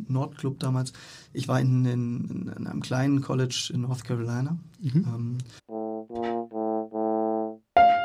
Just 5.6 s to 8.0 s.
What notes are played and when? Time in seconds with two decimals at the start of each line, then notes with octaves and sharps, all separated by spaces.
5.70 A2
6.11 A#2
6.52 A2
6.94 A2
7.77 F5